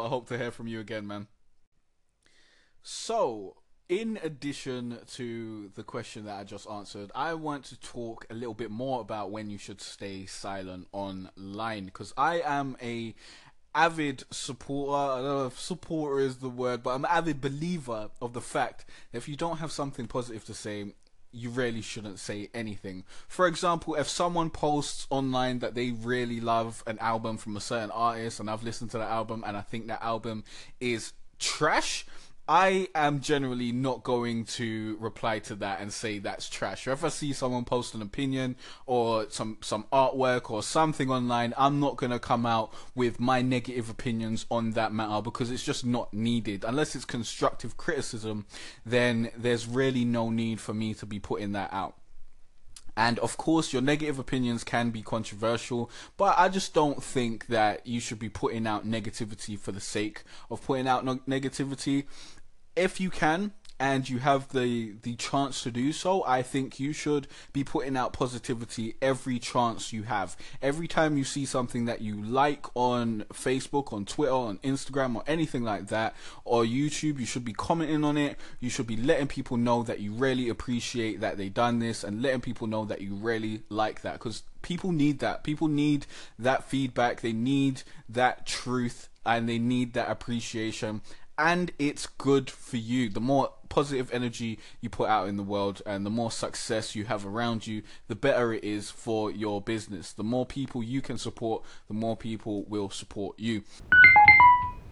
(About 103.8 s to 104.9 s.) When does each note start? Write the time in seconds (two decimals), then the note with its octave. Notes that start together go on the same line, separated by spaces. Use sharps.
103.92 F#6
104.04 C7
104.16 G#5
104.28 C7
104.40 B5